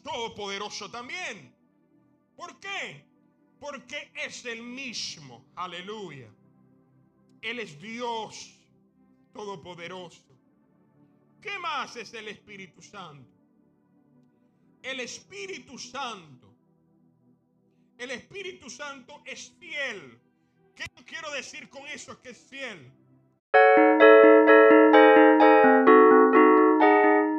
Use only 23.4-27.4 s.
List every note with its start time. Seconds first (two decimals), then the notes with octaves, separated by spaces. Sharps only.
23.54 A4 C#5 F#5
23.77 D#4
24.00 A4 C#5 E5
24.24 D#4
24.47 A4 C#5 E5
24.70 D#4
24.93 A4 C5 D#5 G#5
25.16 D#4
25.40 A4 C5 D#5 G#5
25.64 C4
25.87 D#4 F#4 A4
26.11 C4
26.33 D#4 F#4 A4
26.58 D#4
26.80 G#4 D#5 F#5 A5
27.04 D#4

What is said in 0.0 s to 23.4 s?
todopoderoso también. ¿Por qué? Porque es el mismo. Aleluya. Él es Dios todopoderoso. ¿Qué más es el Espíritu Santo? El Espíritu Santo. El Espíritu Santo es fiel. ¿Qué quiero decir con eso? Es que es fiel.